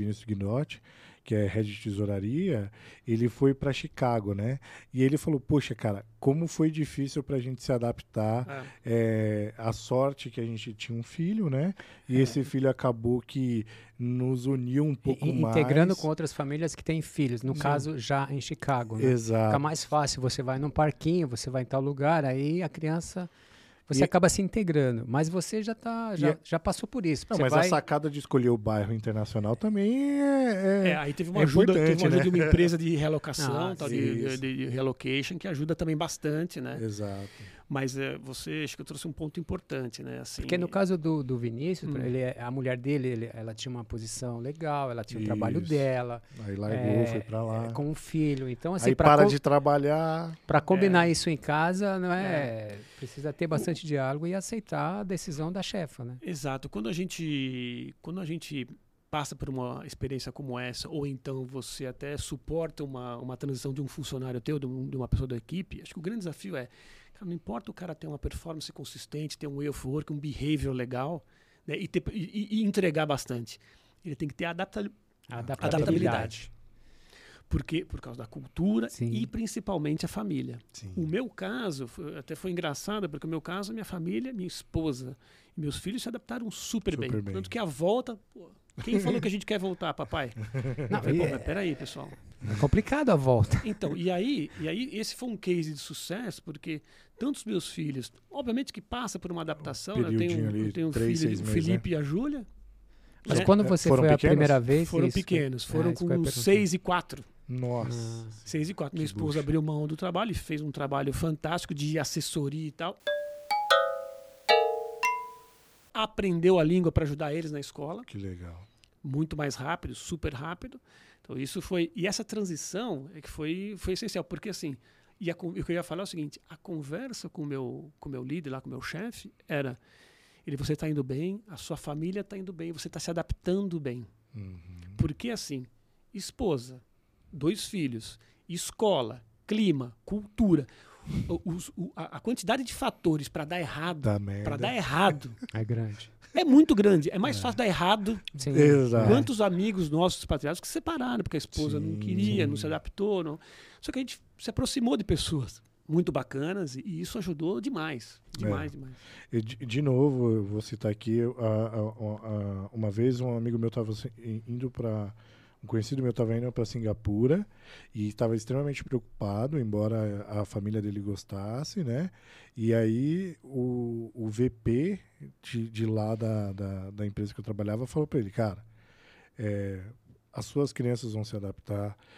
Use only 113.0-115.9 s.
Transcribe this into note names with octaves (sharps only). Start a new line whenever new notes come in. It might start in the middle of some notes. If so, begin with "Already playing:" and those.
D5
G#5
C5 C#5 E5 D#6 E6 F#6
A4 A#4 D#5 F5 G#5
B5 C7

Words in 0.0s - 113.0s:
Vinícius Guinotti, que é head de tesouraria, ele foi para Chicago, né? E ele falou: Poxa, cara, como foi difícil para a gente se adaptar. É. É, a sorte que a gente tinha um filho, né? E esse filho acabou que nos uniu um pouco E- mais. integrando com outras famílias que têm filhos, no Sim. caso já em Chicago. Né? Exato. Fica mais fácil, você vai num parquinho, você vai em tal lugar, aí a criança. Você E- acaba se integrando, mas você já tá, já, E- já passou por isso. Não, você mas vai... a sacada de escolher o bairro internacional também é. É, aí teve uma é ajuda, teve uma ajuda né? de uma empresa de relocação, Ah, tal, de, de, de relocation, que ajuda também bastante, né? Exato. Mas é, você, acho que eu trouxe um ponto importante, né? Assim, Porque no caso do, do Vinícius, Hum. ele, é- a mulher dele, ele- ela tinha uma posição legal, ela tinha o trabalho dela, Aí largou, É, foi pra lá. é, com um filho. Então, assim, Aí para para de trabalhar. combinar É. isso em casa, não é, Precisa ter bastante diálogo e aceitar a decisão da chefa, né? Exato. Quando a gente, quando a gente passa por uma experiência como essa, ou então você até suporta uma, uma transição de um funcionário teu, de, um- de uma pessoa da equipe, acho que o grande desafio é, cara, não importa o cara ter uma performance consistente, ter um way of work, um behavior legal, né, e, ter- e- e entregar bastante. Ele tem que ter adapta, Adaptabilidade. adaptabilidade. Porque, por causa da cultura Sim. e principalmente a família. Sim. O meu caso foi- até foi engraçado, porque o meu caso, minha família, minha esposa e meus filhos se adaptaram super, Super bem. bem. Tanto que a volta. pô, quem falou que a gente quer voltar, papai? Não, falei, pô, é- mas peraí, pessoal. É complicado a volta. Então, e aí, e aí esse foi um case de sucesso, porque tantos meus filhos, obviamente que passa por uma adaptação, né? eu tenho, ali, eu tenho um três, filho, o meses, Felipe e a Júlia. Mas né? quando É, você foram foi a pequenos? primeira vez. Foram isso, pequenos, é, foram ia com perguntar. 6 e 4. Nossa. Ah. 6 e 4. Minha esposa luxo. abriu mão do trabalho e fez um trabalho fantástico de assessoria e tal.